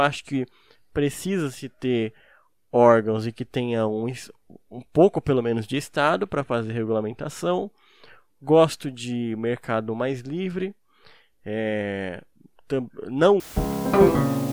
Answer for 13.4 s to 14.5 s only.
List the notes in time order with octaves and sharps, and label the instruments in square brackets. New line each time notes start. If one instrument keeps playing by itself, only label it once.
[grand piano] C#2 [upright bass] F3
[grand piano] C4
[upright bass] G3
F3
E3
[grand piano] A#2 [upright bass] C#3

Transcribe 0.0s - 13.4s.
acho que precisa-se ter órgãos e que tenha um, um pouco, pelo menos, de Estado para fazer regulamentação. Gosto de mercado mais livre. É, não